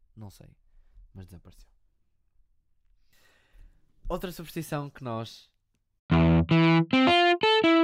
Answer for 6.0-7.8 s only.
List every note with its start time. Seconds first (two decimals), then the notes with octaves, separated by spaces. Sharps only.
6.12 E2
6.51 E3
6.93 C4
7.07 F4
7.43 A4
7.64 E4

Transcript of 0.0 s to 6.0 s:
Não sei. Mas desapareceu. Outra superstição que nós